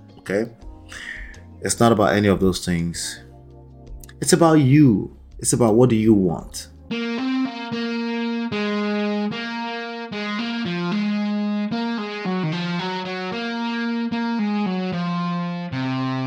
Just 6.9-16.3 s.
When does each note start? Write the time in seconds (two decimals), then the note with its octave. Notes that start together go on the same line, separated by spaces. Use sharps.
6.91 A#3
7.18 C4
7.45 A#3
7.72 A#3
8.52 G#3
9.32 A#3
10.12 G#3
10.39 A#3
10.65 F3
10.92 G#3
11.72 A#3
11.99 G#3
12.26 F#3
12.43 D#3
12.52 F3
12.79 F#3
13.05 F#3
13.32 A#3
14.12 A#3
14.39 G#3
14.66 F#3
14.92 F3
15.72 C3